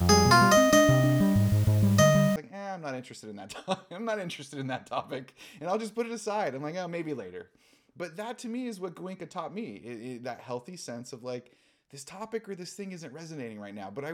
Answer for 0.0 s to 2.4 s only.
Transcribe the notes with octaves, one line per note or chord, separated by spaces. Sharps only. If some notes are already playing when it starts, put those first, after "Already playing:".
Already playing: F2
G3 G#4
B2
F4
G3
D#5
C4
D4 D#5
C3
D4
G3
G#2
G#2
G#2
G3
D3 D#5
G3